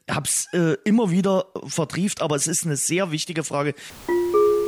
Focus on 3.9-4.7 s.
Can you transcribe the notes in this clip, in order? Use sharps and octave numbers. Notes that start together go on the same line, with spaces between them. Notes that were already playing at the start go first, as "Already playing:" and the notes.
F4
G#4